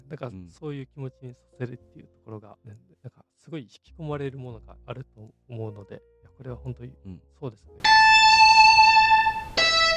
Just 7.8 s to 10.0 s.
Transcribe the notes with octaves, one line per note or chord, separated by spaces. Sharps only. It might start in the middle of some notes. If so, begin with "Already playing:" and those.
A5
E5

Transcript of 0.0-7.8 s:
だからうんそういう気持ちにさせるっていうところが、ねなんかすごい引き込まれるものがあると思うので、いやこれは本当に、うんそうですね。